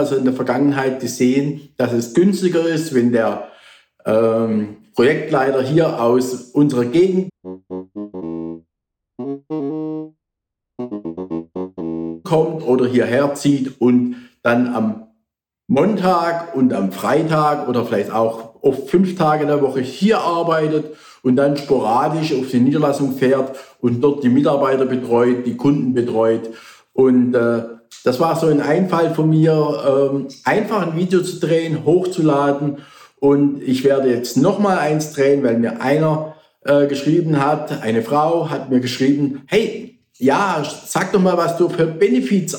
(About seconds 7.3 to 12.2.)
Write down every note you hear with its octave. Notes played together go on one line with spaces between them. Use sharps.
F#2
F#2
G#2
F#2
E2
B2
C#3
D#3
C#3
D#3
B2
G#2
E2
F#2
E2
F#2
F#2
E2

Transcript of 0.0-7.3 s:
also in der Vergangenheit gesehen, dass es günstiger ist, wenn der ähm, Projektleiter hier aus unserer Gegend